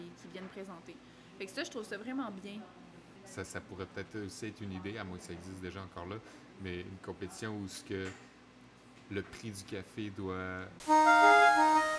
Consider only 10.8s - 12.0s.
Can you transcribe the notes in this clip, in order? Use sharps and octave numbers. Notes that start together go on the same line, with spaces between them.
D#4
F5
G#4
G#5
D#4
D#5